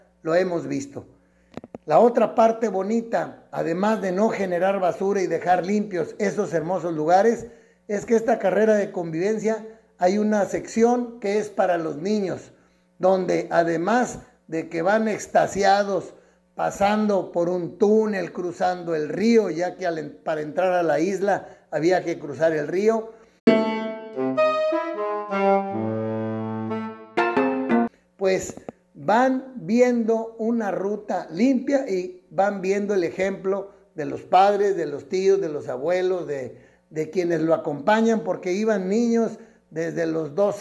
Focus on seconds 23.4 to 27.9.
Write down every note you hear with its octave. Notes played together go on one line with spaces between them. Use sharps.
A3
C3
D#5
E4
G#3
G3
A2
A3
F4 A#4 F5 A5
C4 G#4 A5
A#3 F4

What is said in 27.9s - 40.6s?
pues van viendo una ruta limpia y van viendo el ejemplo de los padres, de los tíos, de los abuelos, de, de quienes lo acompañan, porque iban niños desde los dos